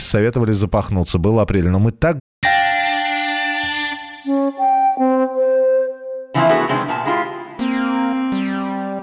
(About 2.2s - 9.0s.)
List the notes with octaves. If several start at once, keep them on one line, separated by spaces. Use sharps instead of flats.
D4 F5 G5 A#6
C#4
G5
C4
C5
D3 E3 F3 A3 C4 E4
A3 B3 E4 F#4 G#4
C3 D#3 F3 G#3 C4 D4
A#2 B3 A5
G#3 E4 F4 G4
A#3 C4
G3